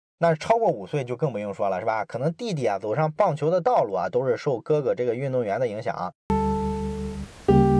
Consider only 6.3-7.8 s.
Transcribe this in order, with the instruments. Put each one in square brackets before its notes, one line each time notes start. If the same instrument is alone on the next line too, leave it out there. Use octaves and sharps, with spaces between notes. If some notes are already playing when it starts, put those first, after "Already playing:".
Already playing: [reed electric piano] D2 D3 G3 [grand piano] A4
[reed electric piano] D2 C#3 G3 A#3 [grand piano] G4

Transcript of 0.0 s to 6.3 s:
那超过五岁就更不用说了，是吧？可能弟弟啊走上棒球的道路啊，都是受哥哥这个运动员的影响。